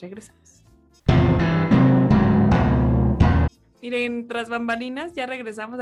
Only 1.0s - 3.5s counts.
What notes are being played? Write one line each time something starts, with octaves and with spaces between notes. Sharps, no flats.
G#1 E2 C3 F3
G2 E3
C3 F#3 A#3 C4
D1 G#2 C#3 F#3
C#2 B2 F3 A#3
D#2 A#2 C#3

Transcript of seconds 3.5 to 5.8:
Miren, tras bambalinas, ya regresamos